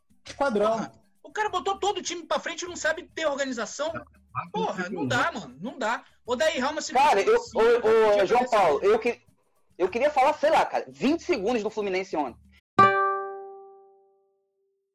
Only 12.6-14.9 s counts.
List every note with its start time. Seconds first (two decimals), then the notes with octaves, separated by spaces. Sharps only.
12.79 G4 D5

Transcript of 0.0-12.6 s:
Quadrão. O cara botou todo o time pra frente e não sabe ter organização. Porra, não dá, mano. Não dá. O Daí Rama se Cara, eu, assim, ô, ô, João. Paulo, eu, que, eu queria falar, sei lá, cara, 20 segundos do Fluminense ontem.